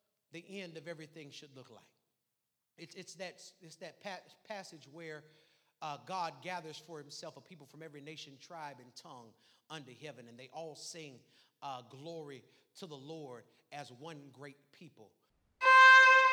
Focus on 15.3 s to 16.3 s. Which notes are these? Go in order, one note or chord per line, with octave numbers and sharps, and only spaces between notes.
C5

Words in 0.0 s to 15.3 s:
the end of everything should look like. It's, it's that, it's that pa- passage where uh, God gathers for himself a people from every nation, tribe, and tongue under heaven, and they all sing uh, glory to the Lord as one great people,